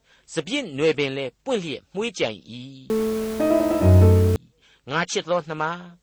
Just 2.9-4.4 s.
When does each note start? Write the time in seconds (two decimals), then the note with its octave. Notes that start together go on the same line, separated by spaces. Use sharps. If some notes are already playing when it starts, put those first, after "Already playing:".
Already playing: A3 A4
3.40 D#4 D#5
3.50 E4 E5
3.60 D#4 D#5
3.71 E4 E5
3.81 F#2 D#4 D#5
4.01 A3 A4